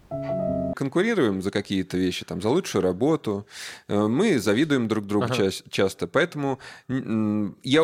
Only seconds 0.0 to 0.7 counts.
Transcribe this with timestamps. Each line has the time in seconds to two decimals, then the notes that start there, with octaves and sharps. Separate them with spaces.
0.11 C#3 E5
0.29 F#3 E5
0.39 D#5
0.48 F2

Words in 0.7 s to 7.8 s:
конкурируем за какие-то вещи, там, за лучшую работу. Э, мы завидуем друг другу ага. ча- часто. Поэтому я